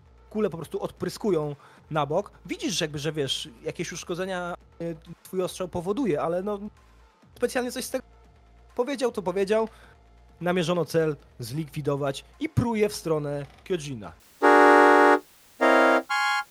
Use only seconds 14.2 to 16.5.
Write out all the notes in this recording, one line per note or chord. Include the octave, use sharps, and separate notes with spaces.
D4 F#4 G#4 A#4
C4 E4 A#4 C#5 D#5 F5
G#5 C6 C#6 F6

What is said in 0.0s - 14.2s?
Kule po prostu odpryskują na bok. Widzisz, że jakby, że wiesz, jakieś uszkodzenia y, twój ostrzał powoduje, ale no specjalnie coś z tego powiedział, to powiedział namierzono cel zlikwidować i pruje w stronę Kyojina.